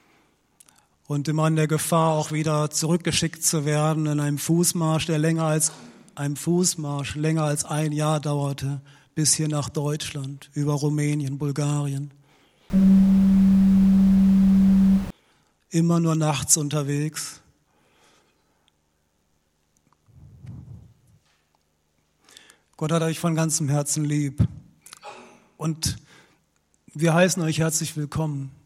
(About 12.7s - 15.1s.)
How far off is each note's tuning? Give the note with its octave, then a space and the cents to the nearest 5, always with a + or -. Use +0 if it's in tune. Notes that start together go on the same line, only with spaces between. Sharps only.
G3 -30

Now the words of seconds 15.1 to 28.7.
Immer nur nachts unterwegs. Gott hat euch von ganzem Herzen lieb. Und wir heißen euch herzlich willkommen.